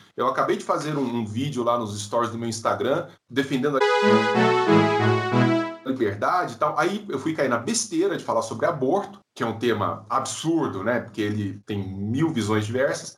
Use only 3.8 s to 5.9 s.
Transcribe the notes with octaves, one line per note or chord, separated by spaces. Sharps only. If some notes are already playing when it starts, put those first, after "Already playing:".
Already playing: G#4 B4
A2 G#3
B2 F#3 A3 F#4 A4
A2 E3 G#3 E4 G#4
A2 G#3 F#4
B2 G#3 E4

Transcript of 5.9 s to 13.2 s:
liberdade e tal. Aí eu fui cair na besteira de falar sobre aborto, que é um tema absurdo, né? Porque ele tem mil visões diversas.